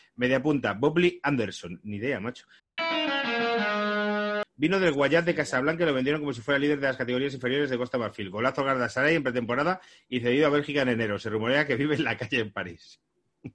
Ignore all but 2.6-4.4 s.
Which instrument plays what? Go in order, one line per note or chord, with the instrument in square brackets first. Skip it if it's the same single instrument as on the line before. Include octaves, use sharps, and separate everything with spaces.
[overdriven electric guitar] E4
D#4
C#4
A#3
A#3
G#3